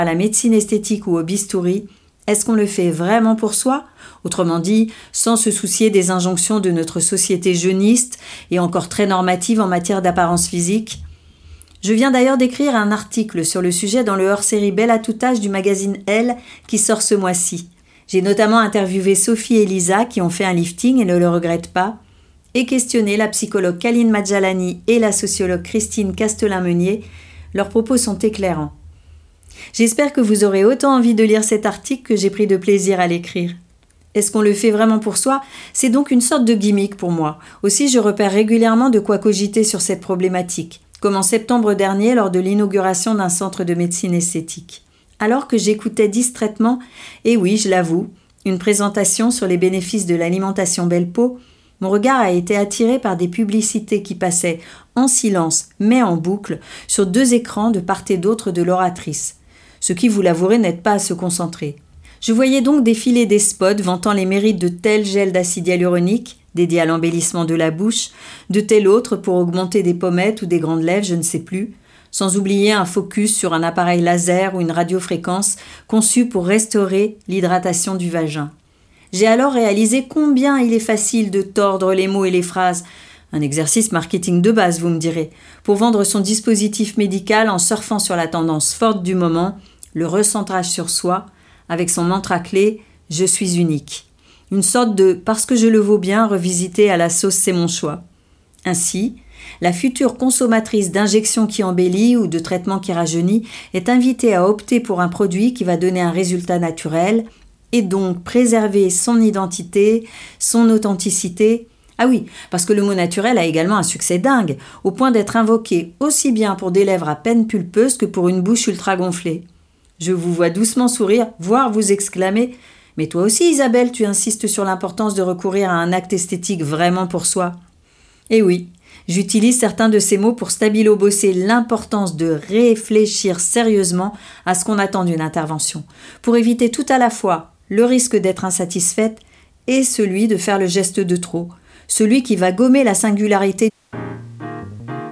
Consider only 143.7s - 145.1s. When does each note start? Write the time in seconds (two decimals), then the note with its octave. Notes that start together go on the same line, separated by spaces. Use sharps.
143.93 F2 A#2 C#3 G#3 D#4 G4
144.40 D#3 A#3 F4 G#4
144.62 G2
144.72 G#2
144.80 A#2
144.88 C3 D#3 A#3 F4 G#4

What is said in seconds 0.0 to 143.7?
la médecine esthétique ou au bistouri, est-ce qu'on le fait vraiment pour soi? Autrement dit, sans se soucier des injonctions de notre société jeuniste et encore très normative en matière d'apparence physique Je viens d'ailleurs d'écrire un article sur le sujet dans le hors-série Belle à tout âge du magazine Elle qui sort ce mois-ci. J'ai notamment interviewé Sophie et Lisa qui ont fait un lifting et ne le regrettent pas, et questionné la psychologue Kaline Madjalani et la sociologue Christine Castelin-Meunier. Leurs propos sont éclairants. J'espère que vous aurez autant envie de lire cet article que j'ai pris de plaisir à l'écrire. Est-ce qu'on le fait vraiment pour soi? C'est donc une sorte de gimmick pour moi. Aussi, je repère régulièrement de quoi cogiter sur cette problématique, comme en septembre dernier lors de l'inauguration d'un centre de médecine esthétique. Alors que j'écoutais distraitement, et oui, je l'avoue, une présentation sur les bénéfices de l'alimentation belle peau, mon regard a été attiré par des publicités qui passaient en silence, mais en boucle, sur deux écrans de part et d'autre de l'oratrice ce qui, vous l'avouerez, n'aide pas à se concentrer. Je voyais donc défiler des spots vantant les mérites de tel gel d'acide hyaluronique, dédié à l'embellissement de la bouche, de tel autre pour augmenter des pommettes ou des grandes lèvres, je ne sais plus, sans oublier un focus sur un appareil laser ou une radiofréquence conçu pour restaurer l'hydratation du vagin. J'ai alors réalisé combien il est facile de tordre les mots et les phrases, un exercice marketing de base, vous me direz, pour vendre son dispositif médical en surfant sur la tendance forte du moment le recentrage sur soi, avec son mantra clé Je suis unique. Une sorte de parce que je le vaux bien revisité à la sauce c'est mon choix. Ainsi, la future consommatrice d'injections qui embellit ou de traitements qui rajeunit est invitée à opter pour un produit qui va donner un résultat naturel et donc préserver son identité, son authenticité. Ah oui, parce que le mot naturel a également un succès dingue, au point d'être invoqué aussi bien pour des lèvres à peine pulpeuses que pour une bouche ultra gonflée. Je vous vois doucement sourire, voire vous exclamer Mais toi aussi, Isabelle, tu insistes sur l'importance de recourir à un acte esthétique vraiment pour soi. Eh oui, j'utilise certains de ces mots pour stabilo-bosser l'importance de réfléchir sérieusement à ce qu'on attend d'une intervention, pour éviter tout à la fois le risque d'être insatisfaite et celui de faire le geste de trop, celui qui va gommer la singularité